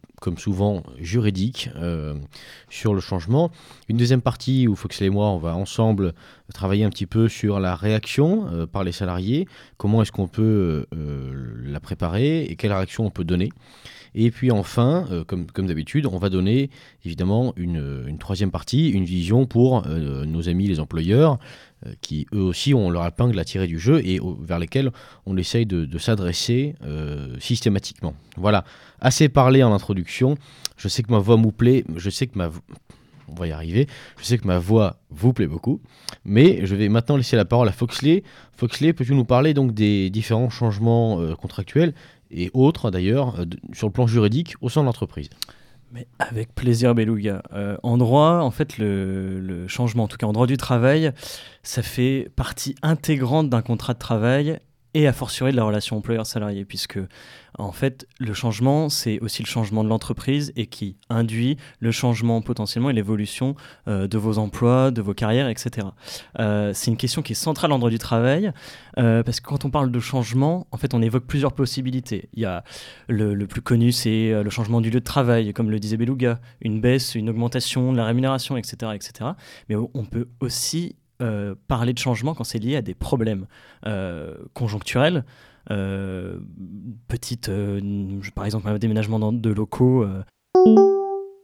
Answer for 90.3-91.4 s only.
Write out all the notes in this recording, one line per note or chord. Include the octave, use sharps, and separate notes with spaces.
F#4
A3
G4